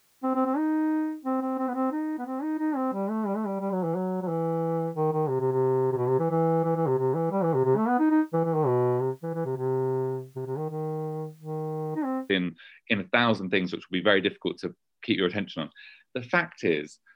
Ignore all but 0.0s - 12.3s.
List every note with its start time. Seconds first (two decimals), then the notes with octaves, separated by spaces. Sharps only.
0.23 C4
0.35 C4
0.46 C4
0.57 D#4
1.25 C4
1.41 C4
1.58 C4
1.68 B3
1.75 C4
1.92 D#4
2.19 B3
2.26 C4
2.43 D#4
2.59 D#4
2.76 C4
2.93 G3
3.10 A3
3.27 G3
3.37 A3
3.46 G3
3.60 G3
3.72 F#3
3.84 E3
3.95 F#3
4.22 F#3
4.28 E3
4.96 D#3
5.13 D#3
5.29 C3
5.40 C3
5.52 C3
5.93 C3
5.97 B2
6.08 C3
6.19 E3
6.31 E3
6.65 E3
6.76 E3
6.87 C3
6.98 C3
7.15 E3
7.32 G3
7.43 E3
7.54 C3
7.65 C3
7.77 A3
7.88 B3
7.99 D#4
8.11 D#4
8.33 E3
8.44 E3
8.56 D#3
8.67 B2
9.00 C3
9.23 E3
9.34 E3
9.46 C3
9.57 C3
10.36 C3
10.46 C3
10.58 D#3
10.70 D#3
11.37 D#3
11.96 D#4
12.05 C4